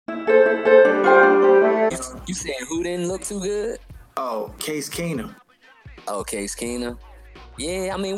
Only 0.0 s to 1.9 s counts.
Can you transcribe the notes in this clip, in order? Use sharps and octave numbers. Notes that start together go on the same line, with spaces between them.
E4
A4 C5
E4
A4 C5
G3 D4
F4 C5 G5
D4
G4 C5
A3 E4